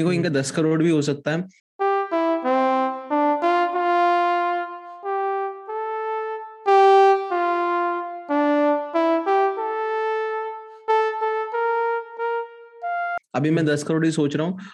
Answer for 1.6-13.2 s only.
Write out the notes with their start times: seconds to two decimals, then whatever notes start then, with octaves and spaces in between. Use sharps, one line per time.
1.80 G4
2.12 E4
2.44 C4
3.10 D4
3.42 F4
3.75 F4
5.04 G4
5.69 A4
6.67 G4
7.32 F4
8.30 D4
8.94 E4
9.26 G4
9.58 A4
10.88 A4
11.22 A4
11.53 A#4
12.18 A#4
12.83 F5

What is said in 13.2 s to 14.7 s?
अभी मैं दस करोड़ ही सोच रहा हूँ